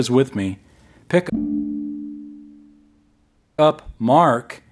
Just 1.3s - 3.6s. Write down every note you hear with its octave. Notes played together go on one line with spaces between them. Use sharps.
A3 A#3 D4